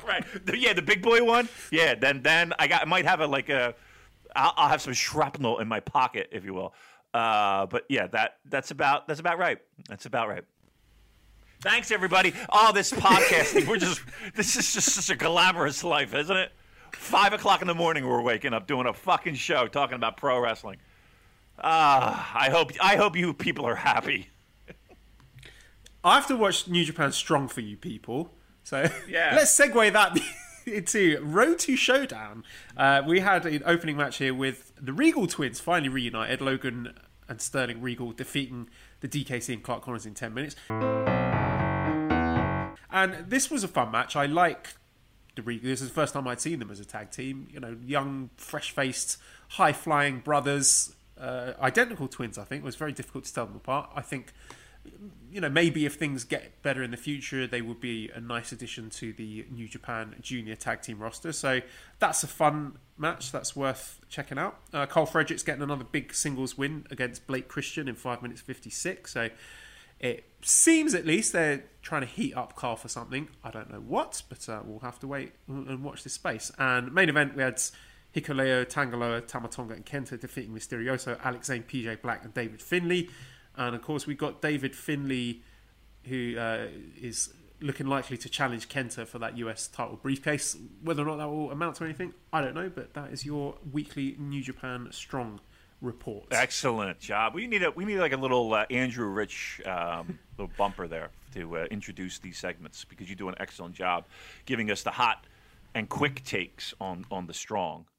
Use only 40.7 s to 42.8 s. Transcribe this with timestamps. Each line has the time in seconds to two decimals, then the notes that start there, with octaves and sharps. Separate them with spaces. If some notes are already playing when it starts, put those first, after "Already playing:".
Already playing: A2
40.81 C4
41.07 B1
41.33 F#1
41.60 F#1
41.85 D#3
42.10 E2
42.36 F#1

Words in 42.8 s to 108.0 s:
And this was a fun match. I like the Riegel. This is the first time I'd seen them as a tag team. You know, young, fresh faced, high flying brothers. Uh, identical twins, I think. It was very difficult to tell them apart. I think you know, maybe if things get better in the future, they would be a nice addition to the New Japan Junior Tag Team roster. So that's a fun match. That's worth checking out. Uh, Karl Fredericks getting another big singles win against Blake Christian in five minutes fifty six. So it seems at least they're trying to heat up Karl for something. I don't know what, but uh, we'll have to wait and watch this space. And main event we had. Hikuleo, Tanga Loa, Tamatonga, and Kenta defeating Misterioso, Alex Zayne, PJ Black, and David Finlay. And of course, we've got David Finlay, who uh, is looking likely to challenge Kenta for that US title briefcase. Whether or not that will amount to anything, I don't know. But that is your weekly New Japan Strong report. Excellent job. We need a we need like a little uh, Andrew Rich um, little bumper there to uh, introduce these segments because you do an excellent job giving us the hot and quick takes on on the strong.